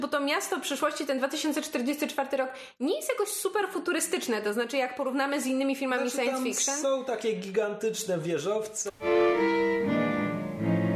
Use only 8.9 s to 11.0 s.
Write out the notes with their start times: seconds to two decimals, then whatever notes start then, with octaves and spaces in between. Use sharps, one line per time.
9.03 F4 A4 D5 E5
9.37 G3 E4 A#4
9.84 A#2 D#3 E3 G#3 A#3 D4
10.29 F#3 G#3
10.59 A2 E3 F3 C#4 D#4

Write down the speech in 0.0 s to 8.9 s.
bo to miasto przyszłości, ten 2044 rok, nie jest jakoś super futurystyczne, to znaczy jak porównamy z innymi filmami Znaczy, science tam fiction. są takie gigantyczne wieżowce.